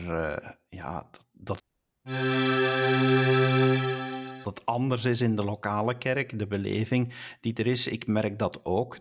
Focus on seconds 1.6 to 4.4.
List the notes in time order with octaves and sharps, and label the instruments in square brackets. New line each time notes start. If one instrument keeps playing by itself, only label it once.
[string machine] C3 G4 G5 E6 G#6 A6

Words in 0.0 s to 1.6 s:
uh, ja, dat